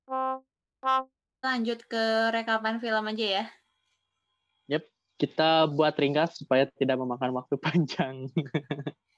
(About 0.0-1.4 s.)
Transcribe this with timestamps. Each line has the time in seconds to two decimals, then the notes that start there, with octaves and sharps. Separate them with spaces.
0.10 C4
0.86 C4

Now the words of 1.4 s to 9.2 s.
lanjut ke rekapan film aja ya. Kita buat ringkas supaya tidak memakan waktu panjang.